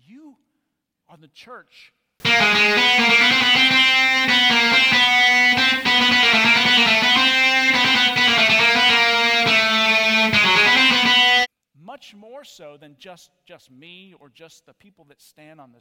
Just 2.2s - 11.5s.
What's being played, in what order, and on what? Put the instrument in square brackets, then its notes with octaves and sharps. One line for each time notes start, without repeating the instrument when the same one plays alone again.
[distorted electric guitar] A#3
G#3
G#3
B3
A#3
A#3
B3
C4
B3
C4
C4
B3
A#3
C4
B3
C4
B3
B3
B3
A#3
A3
A#3
B3
B3
A#3
A3
B3
C4
B3
C4
B3
B3
A#3
A3
A3
A#3
B3
A#3
A3
G#3
F#3
G#3
B3
C4
B3
B3